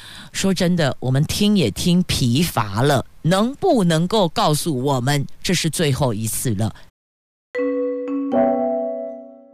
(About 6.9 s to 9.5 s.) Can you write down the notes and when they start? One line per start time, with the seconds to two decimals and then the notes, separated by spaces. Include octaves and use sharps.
7.55 C#4 B4
8.08 C#4
8.32 B3 C#5 E5 G5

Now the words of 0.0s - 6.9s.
说真的，我们听也听疲乏了，能不能够告诉我们这是最后一次了？